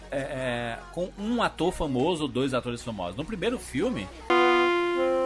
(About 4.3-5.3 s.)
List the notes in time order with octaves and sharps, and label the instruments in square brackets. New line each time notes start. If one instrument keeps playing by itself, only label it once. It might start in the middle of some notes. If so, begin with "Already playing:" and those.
Already playing: [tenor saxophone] B3 [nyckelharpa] F4
[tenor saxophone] C4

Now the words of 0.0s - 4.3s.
é, é, com um ator famoso ou dois atores famosos. No primeiro filme